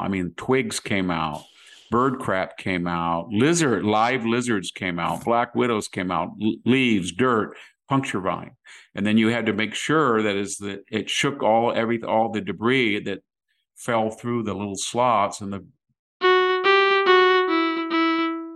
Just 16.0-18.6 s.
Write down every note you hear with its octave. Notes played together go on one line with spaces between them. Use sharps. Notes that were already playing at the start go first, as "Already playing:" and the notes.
F#4
G4
F#4
E4
E4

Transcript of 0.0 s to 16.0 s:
I mean twigs came out bird crap came out lizard live lizards came out black widows came out leaves dirt puncture vine. And then you had to make sure that is that it shook all every all the debris that fell through the little slots and the